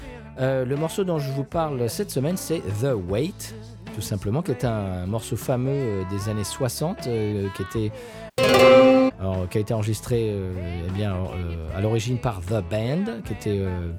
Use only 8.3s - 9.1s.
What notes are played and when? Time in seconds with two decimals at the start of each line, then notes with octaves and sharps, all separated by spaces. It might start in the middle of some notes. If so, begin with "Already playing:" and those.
8.38 C4
8.43 G#3
8.49 C4
8.54 G4
8.59 C4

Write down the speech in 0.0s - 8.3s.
Le morceau dont je vous parle cette semaine, c'est The Wait. Tout simplement, qui est un morceau fameux euh, des années 60, euh, qui, était,